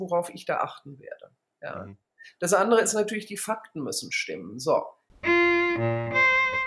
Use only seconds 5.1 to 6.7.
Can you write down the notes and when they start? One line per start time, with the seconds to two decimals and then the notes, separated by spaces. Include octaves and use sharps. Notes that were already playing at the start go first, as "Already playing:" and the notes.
5.24 F4
5.79 A#2
6.13 C5